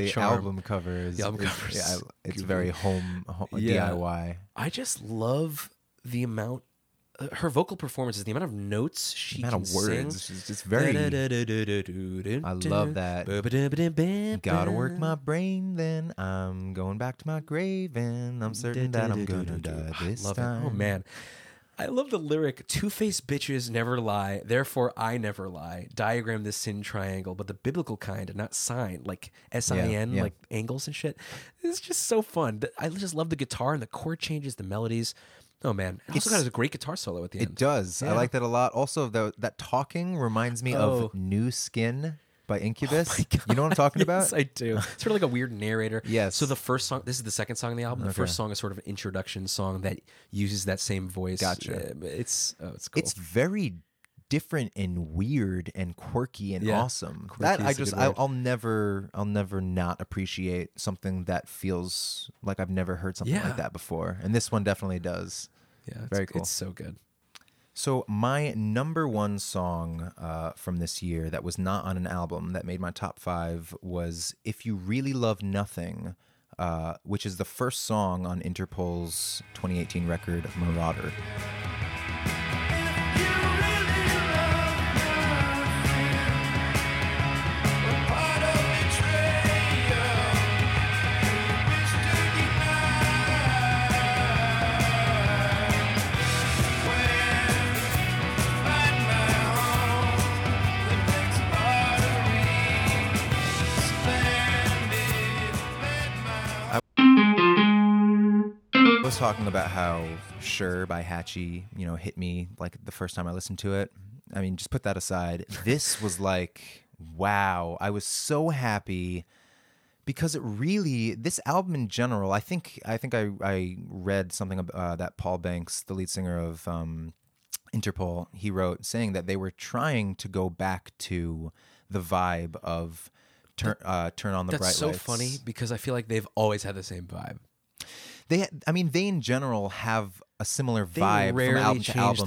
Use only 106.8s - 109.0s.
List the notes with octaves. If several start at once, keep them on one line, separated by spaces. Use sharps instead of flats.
C4
G#3
F3
G#3
C4
A#3